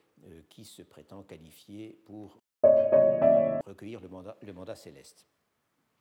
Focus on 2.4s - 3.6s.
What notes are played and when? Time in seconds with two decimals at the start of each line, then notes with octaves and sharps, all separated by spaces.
2.64 C#5 D#5
2.92 C#5 D#5
3.21 D5 E5